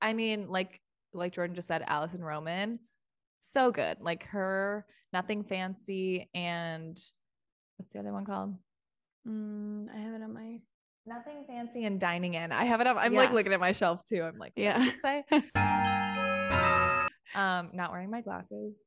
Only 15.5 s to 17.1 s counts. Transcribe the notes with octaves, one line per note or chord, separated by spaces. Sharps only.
G2 A#3 G5 G#5 A#5 E6 A6 C7
E6 G#6 G7
C#5 E6 D#7
F2 B2 F3 A#5 B5 F6 D#7
D#6 A#6 E7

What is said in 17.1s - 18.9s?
um, not wearing my glasses.